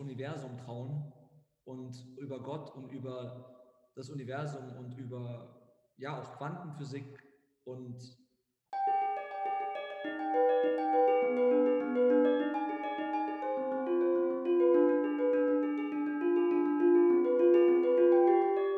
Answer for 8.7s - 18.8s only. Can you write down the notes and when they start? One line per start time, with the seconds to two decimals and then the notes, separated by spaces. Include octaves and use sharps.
8.73 G5
8.87 G#4
9.02 G#4
9.17 D5
9.31 G5
9.46 G#4
9.60 G#4
9.75 D5
9.90 D5
10.04 D#4
10.19 G5
10.34 B4
10.49 D5
10.64 D#4
10.78 G5
10.93 B4
11.08 G#4
11.22 B3
11.37 B4
11.51 D4
11.66 G#4
11.80 B3
11.95 B4
12.10 D4
12.25 D5
12.40 D#4
12.54 G#5
12.69 G#4
12.84 D5
12.98 D#4
13.13 G#5
13.28 G#4
13.42 C5
13.57 C4
13.72 C4
13.87 F4
14.01 C5
14.15 C4
14.30 C4
14.45 F4
14.60 B4
14.74 D4
14.89 D4
15.04 G#4
15.19 B4
15.33 D4
15.48 D4
15.63 G#4
15.78 G#4
15.92 D4
16.06 D4
16.21 F4
16.36 G#4
16.51 D4
16.66 D4
16.80 F4
16.95 G#4
17.10 C4
17.25 B4
17.39 F4
17.54 G#4
17.68 C4
17.83 B4
17.98 F4
18.12 G5
18.27 G4
18.42 G4
18.57 D5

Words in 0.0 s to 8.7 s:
Universum trauen und über Gott und über das Universum und über ja auch Quantenphysik und